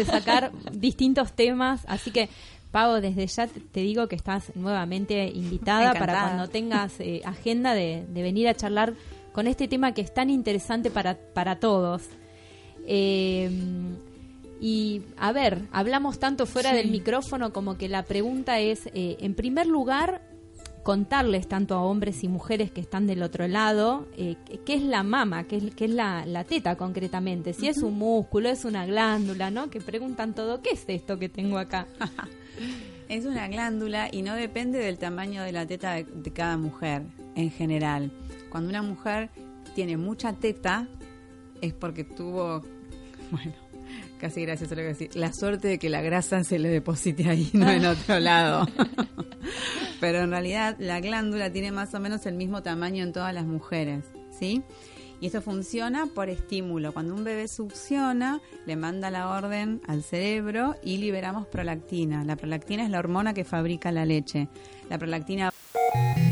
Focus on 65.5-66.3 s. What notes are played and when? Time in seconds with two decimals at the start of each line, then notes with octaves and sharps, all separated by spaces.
65.75 A#4 F5 F#5
65.92 B2 G#5
66.16 C3 E3